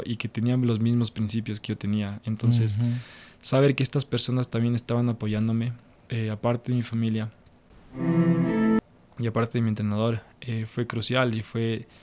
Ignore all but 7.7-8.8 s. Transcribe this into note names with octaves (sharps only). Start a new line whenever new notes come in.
C3 E3 F3
A3 D#4 E4 A4